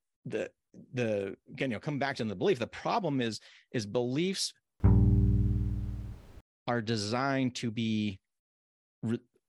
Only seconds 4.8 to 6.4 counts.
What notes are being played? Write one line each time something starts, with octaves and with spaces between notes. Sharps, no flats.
A#1 G2